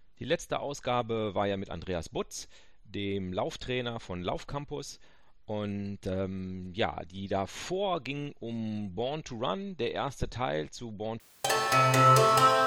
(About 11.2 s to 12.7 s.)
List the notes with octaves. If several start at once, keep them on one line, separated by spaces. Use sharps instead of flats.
G5
A3 A5
C3
C3
A3
C4